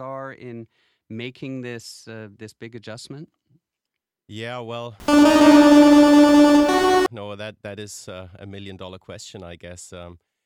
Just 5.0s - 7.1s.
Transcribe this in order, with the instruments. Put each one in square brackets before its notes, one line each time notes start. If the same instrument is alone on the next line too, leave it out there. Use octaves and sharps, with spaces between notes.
[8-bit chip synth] D4
D#4
D4
F#4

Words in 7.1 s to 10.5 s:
no, that that is uh, a million dollar question, I guess. Um,